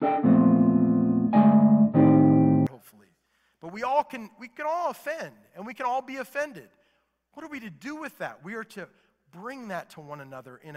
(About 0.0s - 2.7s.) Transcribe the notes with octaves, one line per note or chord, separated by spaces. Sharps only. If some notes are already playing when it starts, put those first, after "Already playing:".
D4 A4 D#5 G5
E2 A#2 F3 A3 B3 C4
G2 D3 G#3 A3 D#5 G#5
A2 D#3 E3 C4 D#4 G4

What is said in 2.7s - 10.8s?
hopefully. But we all can, we can all offend, and we can all be offended. What are we to do with that? We are to bring that to one another in